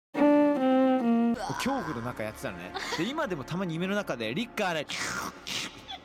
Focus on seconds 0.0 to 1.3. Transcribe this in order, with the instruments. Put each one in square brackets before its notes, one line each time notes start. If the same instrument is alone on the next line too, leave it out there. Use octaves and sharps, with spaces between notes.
[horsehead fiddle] D4
C4
A#3